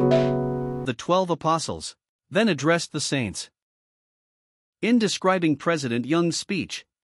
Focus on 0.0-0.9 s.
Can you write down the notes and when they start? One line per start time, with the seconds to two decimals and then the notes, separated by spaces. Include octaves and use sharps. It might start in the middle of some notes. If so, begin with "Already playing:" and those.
Already playing: C#3 F#3 B3 F#4
0.11 E5